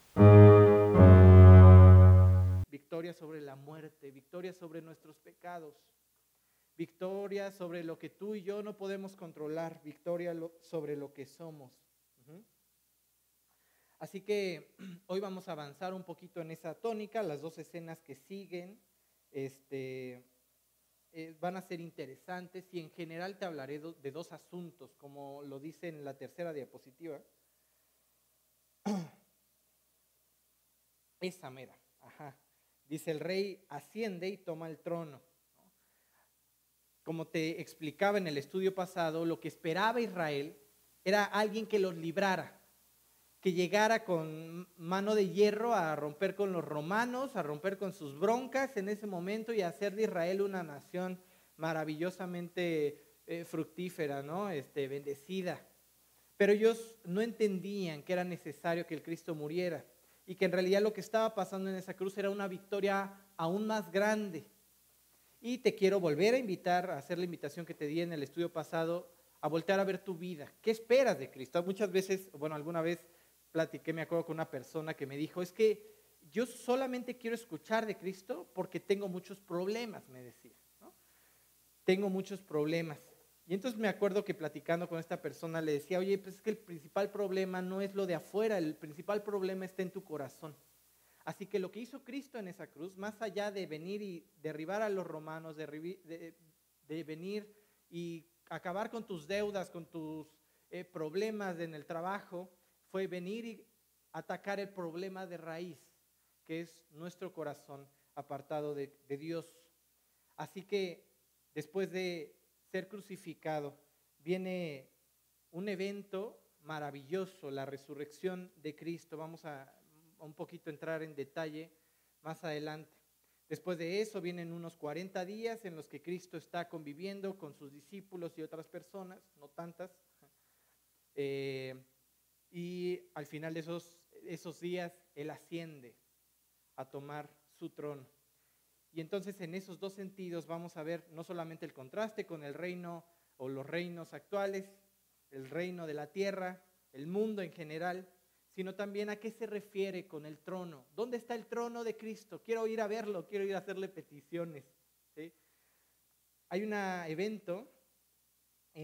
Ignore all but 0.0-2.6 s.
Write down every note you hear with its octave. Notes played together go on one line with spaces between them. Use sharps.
G#2
F#2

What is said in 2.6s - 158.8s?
Victoria sobre la muerte, victoria sobre nuestros pecados, victoria sobre lo que tú y yo no podemos controlar, victoria sobre lo que somos. Así que hoy vamos a avanzar un poquito en esa tónica. Las dos escenas que siguen este, eh, van a ser interesantes y en general te hablaré de dos asuntos, como lo dice en la tercera diapositiva. Esa mera, ajá. Dice el rey asciende y toma el trono. Como te explicaba en el estudio pasado, lo que esperaba Israel era alguien que los librara que llegara con mano de hierro a romper con los romanos, a romper con sus broncas en ese momento y a hacer de Israel una nación maravillosamente eh, fructífera, ¿no? Este, bendecida. Pero ellos no entendían que era necesario que el Cristo muriera y que en realidad lo que estaba pasando en esa cruz era una victoria aún más grande. Y te quiero volver a invitar, a hacer la invitación que te di en el estudio pasado, a voltear a ver tu vida. ¿Qué esperas de Cristo? Muchas veces, bueno, alguna vez platiqué, me acuerdo con una persona que me dijo, es que yo solamente quiero escuchar de Cristo porque tengo muchos problemas, me decía. Tengo muchos problemas. Y entonces me acuerdo que platicando con esta persona le decía, oye, pues es que el principal problema no es lo de afuera, el principal problema está en tu corazón. Así que lo que hizo Cristo en esa cruz, más allá de venir y derribar a los romanos, de, venir y acabar con tus deudas, con tus eh, problemas en el trabajo, fue venir y atacar el problema de raíz, que es nuestro corazón apartado de Dios. Así que después de ser crucificado, viene un evento maravilloso, la resurrección de Cristo. Vamos a un poquito entrar en detalle más adelante. Después de eso vienen unos 40 días en los que Cristo está conviviendo con sus discípulos y otras personas, no tantas. Eh, y al final de esos, esos días Él asciende a tomar su trono. Y entonces en esos dos sentidos vamos a ver no solamente el contraste con el reino o los reinos actuales, el reino de la tierra, el mundo en general, sino también a qué se refiere con el trono. ¿Dónde está el trono de Cristo? Quiero ir a verlo, quiero ir a hacerle peticiones. Hay un evento